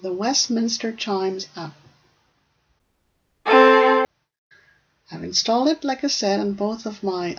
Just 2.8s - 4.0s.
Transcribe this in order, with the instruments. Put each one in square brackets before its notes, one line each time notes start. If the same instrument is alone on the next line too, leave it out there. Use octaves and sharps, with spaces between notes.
[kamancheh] C4 A4